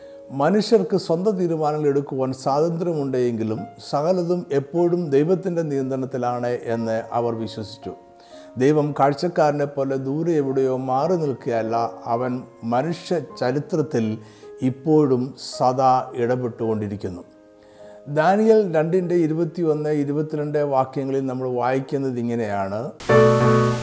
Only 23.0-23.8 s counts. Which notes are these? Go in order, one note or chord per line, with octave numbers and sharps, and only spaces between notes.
B2 A3 A4 D5
B2 A3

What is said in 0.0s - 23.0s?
മനുഷ്യർക്ക് സ്വന്തം തീരുമാനങ്ങൾ എടുക്കുവാൻ സ്വാതന്ത്ര്യമുണ്ടെങ്കിലും സകലതും എപ്പോഴും ദൈവത്തിന്റെ നിയന്ത്രണത്തിലാണ് എന്ന് അവർ വിശ്വസിച്ചു. ദൈവം കാഴ്ചക്കാരനെ പോലെ ദൂരെ എവിടെയോ മാറി നിൽക്കുകയല്ല അവൻ മനുഷ്യ ചരിത്രത്തിൽ ഇപ്പോഴും സദാ ഇടപെട്ടുകൊണ്ടിരിക്കുന്നു. ദാനിയൽ രണ്ടിന്റെ ഇരുപത്തി ഒന്ന് ഇരുപത്തിരണ്ട് വാക്യങ്ങളിൽ നമ്മൾ വായിക്കുന്നത് ഇങ്ങനെയാണ്.